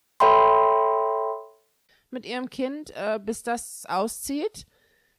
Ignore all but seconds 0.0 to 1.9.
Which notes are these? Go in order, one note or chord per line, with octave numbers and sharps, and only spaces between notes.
A4 C#5 E5 G5 B5 C6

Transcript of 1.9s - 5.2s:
mit ihrem Kind, äh, bis das auszieht.